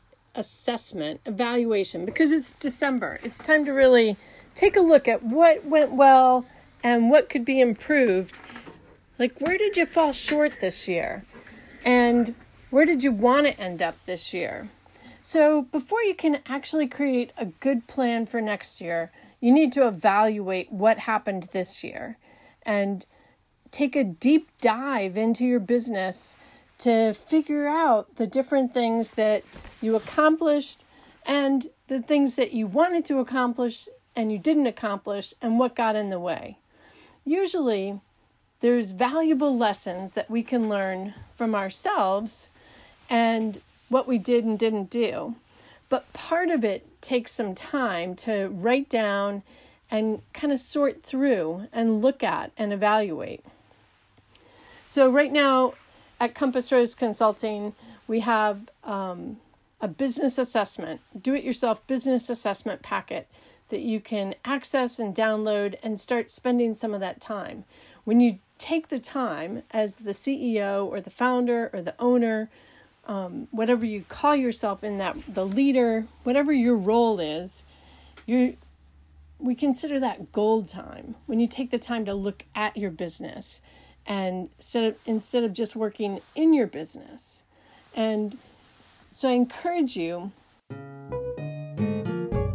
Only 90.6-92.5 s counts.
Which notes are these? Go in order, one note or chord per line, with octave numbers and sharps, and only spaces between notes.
C#3
C2 B4
D3 D#5
G#2 A3 D#5
F3 A#3
A#1 F#2 G#4 C#5 D5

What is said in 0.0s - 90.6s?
assessment, evaluation, because it's December. It's time to really take a look at what went well and what could be improved. Like, where did you fall short this year? And where did you want to end up this year? So, before you can actually create a good plan for next year, you need to evaluate what happened this year and take a deep dive into your business to figure out the different things that you accomplished and the things that you wanted to accomplish and you didn't accomplish and what got in the way. Usually, there's valuable lessons that we can learn from ourselves and what we did and didn't do. But part of it takes some time to write down and kind of sort through and look at and evaluate. So, right now at Compass Rose Consulting, we have um, a business assessment, do it yourself business assessment packet that you can access and download and start spending some of that time. When you take the time as the CEO or the founder or the owner um, whatever you call yourself in that the leader whatever your role is you we consider that gold time. When you take the time to look at your business and instead of, instead of just working in your business. And so i encourage you